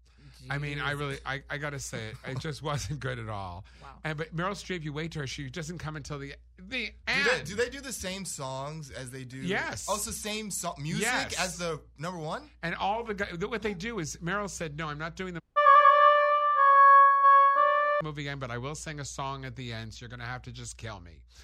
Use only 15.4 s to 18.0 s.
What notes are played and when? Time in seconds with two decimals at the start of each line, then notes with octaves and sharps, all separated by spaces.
15.56 D5
15.66 C#5
15.75 D5
15.85 C#5
15.90 D5
16.57 C#5
17.23 C#5
17.57 D5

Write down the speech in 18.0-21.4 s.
movie again, but I will sing a song at the end. So you're going to have to just kill me